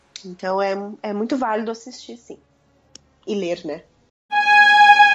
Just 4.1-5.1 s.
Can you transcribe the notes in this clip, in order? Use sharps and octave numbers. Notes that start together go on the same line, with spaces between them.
G#5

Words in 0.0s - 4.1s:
Então é, é muito válido assistir, sim. E ler, né?